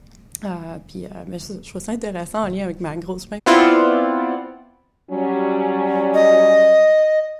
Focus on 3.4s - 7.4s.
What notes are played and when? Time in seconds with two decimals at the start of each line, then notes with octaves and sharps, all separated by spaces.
3.46 B3 C4 E4 F4 D5 F#5
5.11 F#3 G3 C#4
6.14 D#5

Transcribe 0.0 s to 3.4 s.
Euh, puis, euh, mais je, je trouve ça intéressant en lien avec ma grosse main